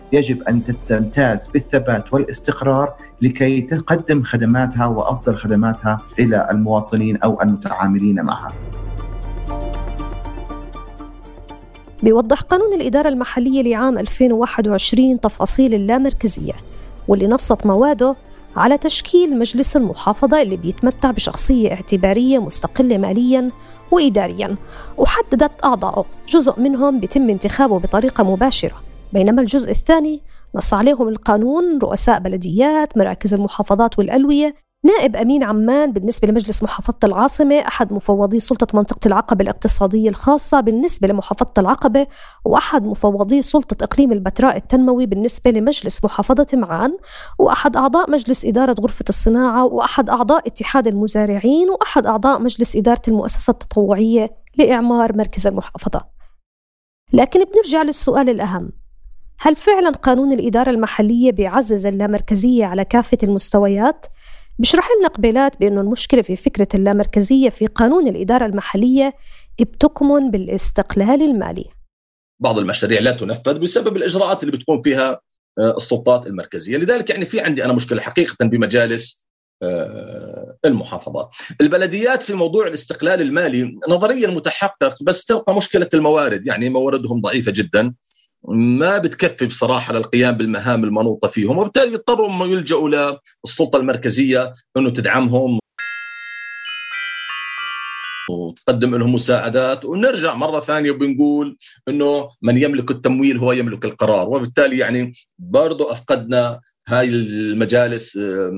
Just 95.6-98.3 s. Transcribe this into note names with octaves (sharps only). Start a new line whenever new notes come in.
F6 G#6 A#6 C7 E7
E6 D#7 F#7
E6 F6 G6 B6 D7 G7
C#6 D#6 A6 D#7 F7
D6 F6 F#7
F#6 F7 F#7